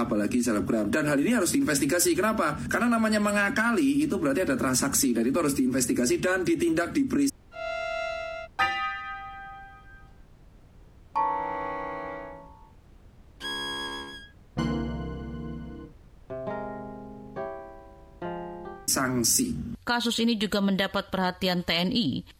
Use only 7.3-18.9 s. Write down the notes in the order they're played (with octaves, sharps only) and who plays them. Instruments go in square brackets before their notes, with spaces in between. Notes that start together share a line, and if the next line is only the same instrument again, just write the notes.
[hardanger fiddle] E5 F5
[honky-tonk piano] G5 D#6 A6 B6 D7 F7
[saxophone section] D#3 E3 C#4 [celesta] A5 A#5 C#6
[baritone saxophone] C#2 [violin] G#6
[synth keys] C2 D3 E3 A#3 C6 F#6
[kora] C3
G#3 A#4
E4 G4 C#5
F3 G#3
G4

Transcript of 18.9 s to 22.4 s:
sanksi. Kasus ini juga mendapat perhatian TNI.